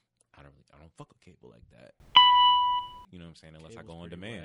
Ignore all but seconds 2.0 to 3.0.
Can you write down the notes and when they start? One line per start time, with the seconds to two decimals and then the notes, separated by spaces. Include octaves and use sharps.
2.17 B5